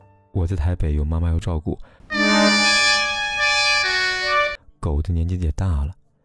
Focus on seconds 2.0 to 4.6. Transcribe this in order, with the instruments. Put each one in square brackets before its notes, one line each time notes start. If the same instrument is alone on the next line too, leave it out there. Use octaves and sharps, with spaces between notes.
[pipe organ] G#3 D4 D#4 [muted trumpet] D5
[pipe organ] G#5
[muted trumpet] D5
F#4
[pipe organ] D5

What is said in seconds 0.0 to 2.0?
我在台北有妈妈要照顾，